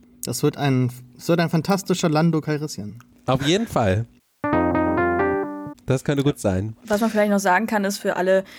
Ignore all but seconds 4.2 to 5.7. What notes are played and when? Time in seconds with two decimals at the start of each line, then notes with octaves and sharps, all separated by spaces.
4.44 D4
4.53 F2 D#4
4.75 D#4
4.86 G3
4.97 F4
5.19 D4 G4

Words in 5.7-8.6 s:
Das könnte gut sein. Was man vielleicht noch sagen kann, ist für alle,